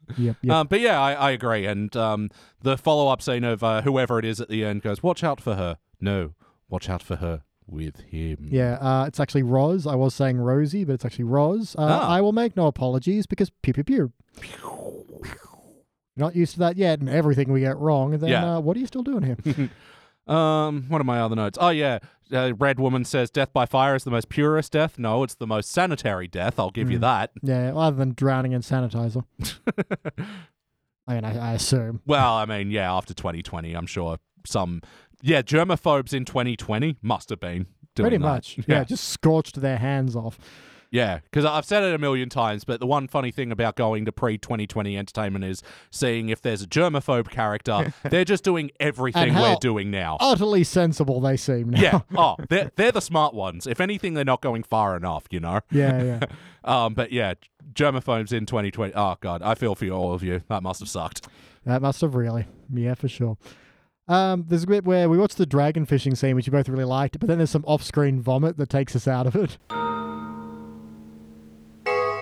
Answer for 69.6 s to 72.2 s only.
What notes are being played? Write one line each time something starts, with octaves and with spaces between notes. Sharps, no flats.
D#2 A2 A#4 A#5 D#6 F6
G#2 G#4 B4 E5 F#5 C#6 C#7